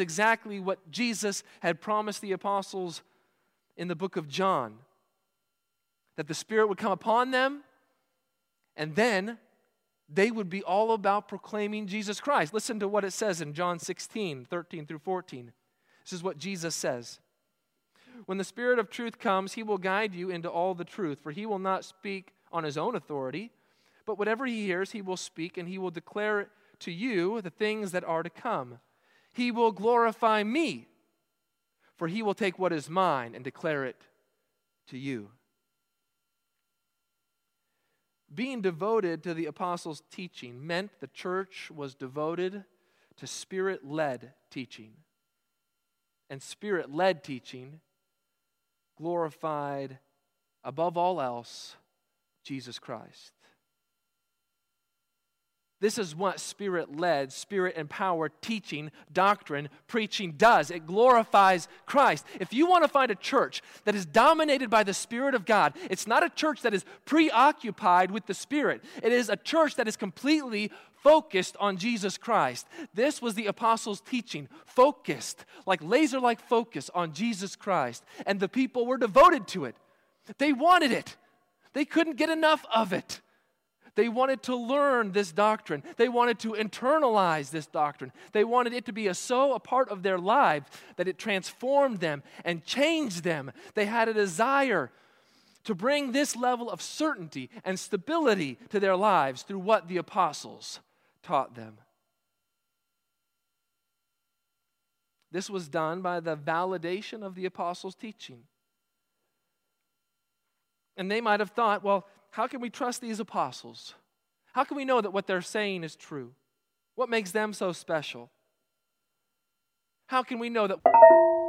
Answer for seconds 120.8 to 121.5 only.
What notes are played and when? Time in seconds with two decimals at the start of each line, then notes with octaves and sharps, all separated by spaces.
120.86 F5
120.94 A#5
121.02 E5
121.10 F4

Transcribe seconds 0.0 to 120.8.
exactly what Jesus had promised the apostles in the book of John that the Spirit would come upon them, and then they would be all about proclaiming Jesus Christ. Listen to what it says in John 16, 13 through 14. This is what Jesus says. When the Spirit of truth comes, he will guide you into all the truth, for he will not speak on his own authority, but whatever he hears, he will speak, and he will declare it to you the things that are to come. He will glorify me, for he will take what is mine and declare it to you. being devoted to the apostles' teaching meant the church was devoted to spirit led teaching. And spirit led teaching glorified, above all else, Jesus Christ. This is what spirit led, spirit empowered teaching, doctrine, preaching does. It glorifies Christ. If you want to find a church that is dominated by the Spirit of God, it's not a church that is preoccupied with the Spirit. It is a church that is completely focused on Jesus Christ. This was the apostles' teaching, focused, like laser like focus on Jesus Christ. And the people were devoted to it. They wanted it, they couldn't get enough of it. They wanted to learn this doctrine. They wanted to internalize this doctrine. They wanted it to be a, so a part of their lives that it transformed them and changed them. They had a desire to bring this level of certainty and stability to their lives through what the apostles taught them. This was done by the validation of the apostles' teaching. And they might have thought, well, how can we trust these apostles? How can we know that what they're saying is true? What makes them so special? How can we know that